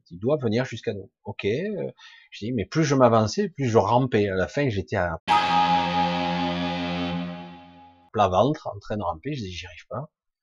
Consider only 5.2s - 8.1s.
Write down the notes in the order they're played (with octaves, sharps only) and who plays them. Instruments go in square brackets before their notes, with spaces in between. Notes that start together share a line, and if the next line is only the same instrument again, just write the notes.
[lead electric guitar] F2 [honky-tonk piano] G#5 A#5 D#6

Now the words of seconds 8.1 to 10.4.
plat ventre, en train de ramper. Je dis, j'y arrive pas.